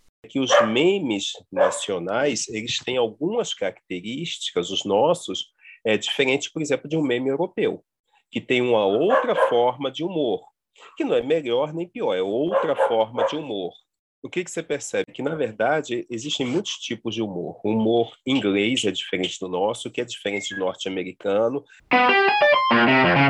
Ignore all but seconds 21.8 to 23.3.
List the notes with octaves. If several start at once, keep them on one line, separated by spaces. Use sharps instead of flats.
B3
G4
G#5
D5
C6
A#2
C3
F2
C#3